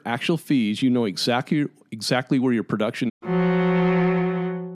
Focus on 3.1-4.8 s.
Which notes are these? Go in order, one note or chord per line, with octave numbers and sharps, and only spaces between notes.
F3 F#3